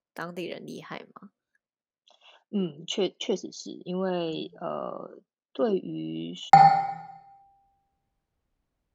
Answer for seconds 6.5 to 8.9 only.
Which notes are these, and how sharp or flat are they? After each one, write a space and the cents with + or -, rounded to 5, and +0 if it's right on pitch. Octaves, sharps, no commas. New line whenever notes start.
G5 +15